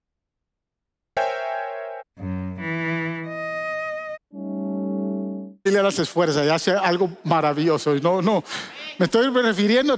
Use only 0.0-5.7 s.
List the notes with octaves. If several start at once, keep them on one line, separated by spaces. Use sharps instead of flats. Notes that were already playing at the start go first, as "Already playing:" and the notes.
A#4 C5 C#5 E5 G5 G#5
F#2
E3
D#5
G3 A3 C#4 D#4